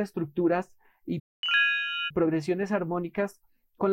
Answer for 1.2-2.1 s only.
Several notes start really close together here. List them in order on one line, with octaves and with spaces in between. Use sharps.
F#7 F7 F6 D#7 G#6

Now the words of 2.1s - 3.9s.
progresiones armónicas con